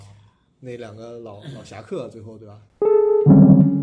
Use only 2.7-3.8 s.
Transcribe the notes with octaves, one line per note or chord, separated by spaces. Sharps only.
G#4 A4
D3 D#3 F#3 G3 C4 C#4